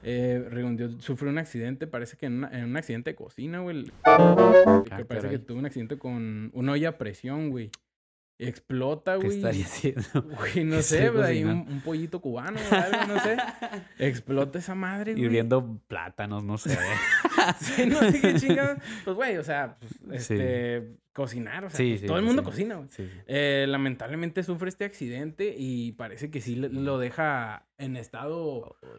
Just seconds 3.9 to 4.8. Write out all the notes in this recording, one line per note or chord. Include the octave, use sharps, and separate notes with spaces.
A2 D#3 E5 F#5 A5 D6
A#2 D3 D#3 F3
A#2 F#3 A3
F#3 C#5
G2 A3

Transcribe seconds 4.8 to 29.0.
Ah, que parece caray. que tuvo un accidente con una olla a presión, güey. Explota, ¿Qué güey. estaría haciendo? Güey, no ¿Qué sé, güey, un, un pollito cubano o algo, no sé. Explota esa madre, güey. Hirviendo plátanos, no sé. Sí, no sé qué chingados. Pues, güey, o sea, pues, Sí. Cocinar, o sea, Sí, pues, sí, todo el mundo sí. cocina. Eh, lamentablemente sufre este accidente y parece que sí lo deja en estado